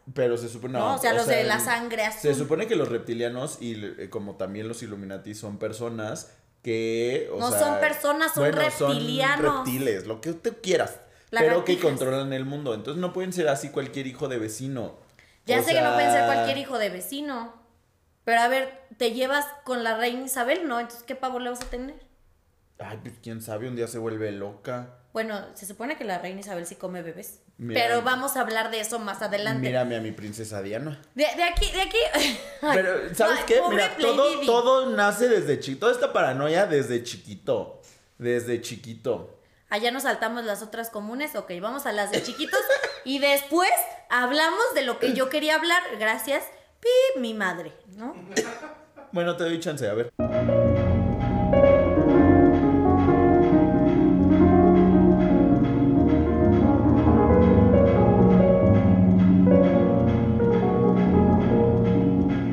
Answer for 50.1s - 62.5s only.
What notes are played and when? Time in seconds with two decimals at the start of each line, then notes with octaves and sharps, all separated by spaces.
50.19 A#1 D#5
50.34 D#5
50.41 A#1
50.49 C#5
50.64 F#1
50.86 F#1
51.08 B1
51.30 B1
51.53 F2 C#5
51.63 C#5
51.75 F2 C#5
51.86 F4
51.96 D#3 D#4
52.08 C#4
52.14 F4
52.19 F#1 D#4
52.41 F2
52.63 C#3 G#4
52.85 F#1 F#4
53.08 D#3 F4
53.30 F3 D#4
53.52 B1 D#4
53.74 C#3 F4
53.96 F#3 D#4
54.18 F#1 C#4
54.30 D#4
54.40 F#1 F4
54.52 F#4
54.63 F#3 G#4
54.78 F4
54.85 B1
54.93 D#4
55.07 F3 D#4
55.29 A#2 C#4
55.51 C#3
55.74 F3
55.96 D#2 D#4
56.10 D#4
56.18 C#3
56.26 F4
56.40 G#2 D#4
56.62 A#1 C#4
56.78 C#4
56.84 D#2 D#4
56.96 D#4
57.07 D#2 G#4
57.18 G#4
57.29 F#2 B4
57.51 G#1 B4
57.73 A#2 C#5
57.96 B1 G#4
58.18 F#3 A#4
58.33 D#5
58.39 F#3 C#5
58.63 G#1
58.84 F#2
59.06 F#3
59.28 C#3
59.46 B4
59.51 F3 C#5
59.66 C#5
59.73 A#2
59.96 F1
60.18 F1
60.39 F#3 A#4
60.50 G#4
60.62 B2 F#4
60.73 A#4
60.84 F#3 G#4
61.06 F1
61.14 G#4
61.28 A#1 G#4
61.51 A#1 A#4
61.73 F#3
61.95 C#3
62.17 A#1